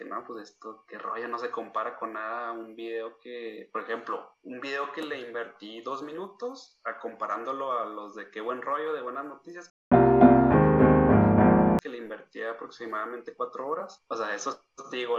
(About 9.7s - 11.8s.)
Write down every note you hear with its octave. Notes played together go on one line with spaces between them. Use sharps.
C2 C3 G3 A#3 F4
C2 C3 G3 A#3 F4
D#2 D#3 G#3 C4
D#2 D#3 G#3 C4
G#1 G#2 F3 A#3
G#1 G#2 F3 A#3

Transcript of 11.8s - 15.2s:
que le invertí aproximadamente cuatro horas, o sea, eso digo,